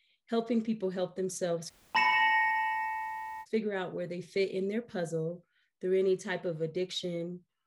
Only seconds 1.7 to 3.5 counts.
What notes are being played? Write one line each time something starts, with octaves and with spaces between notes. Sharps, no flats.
A5 B5 A#6 C#7 E7